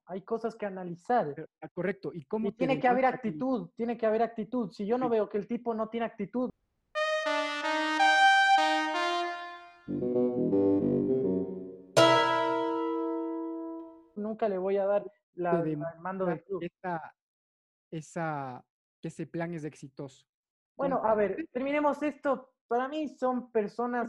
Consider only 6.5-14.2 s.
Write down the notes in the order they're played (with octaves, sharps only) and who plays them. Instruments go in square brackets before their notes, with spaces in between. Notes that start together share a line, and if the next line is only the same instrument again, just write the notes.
[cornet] D#5
D4
D#4
G5
D#4
F4
[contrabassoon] G1
B2
B2
E1
G2
G1
C3
F#2
[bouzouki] E4 A#4 E5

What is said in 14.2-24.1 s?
nunca le voy a dar la, el mando del club. esa, esa, que ese plan es exitoso? Bueno, a ver, terminemos esto. Para mí son personas